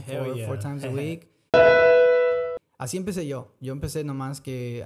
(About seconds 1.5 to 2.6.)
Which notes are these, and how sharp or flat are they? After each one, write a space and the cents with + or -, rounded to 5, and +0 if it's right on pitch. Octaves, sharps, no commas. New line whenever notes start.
B4 +0 E5 +0